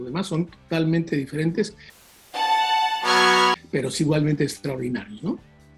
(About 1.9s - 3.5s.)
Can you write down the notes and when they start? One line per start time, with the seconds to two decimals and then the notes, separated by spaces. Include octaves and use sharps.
2.33 F#5 A5
3.04 F#3 B3 C#6 F6 G#6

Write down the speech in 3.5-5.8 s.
pero igualmente extraordinarios, ¿no?